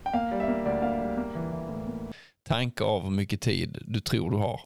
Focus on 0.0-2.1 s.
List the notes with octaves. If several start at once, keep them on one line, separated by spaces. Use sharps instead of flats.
G5
A#3 F5
G3
E5
A#3
D2 D5
A#3 F5
G3
A#3
E3
E3
A2
A#3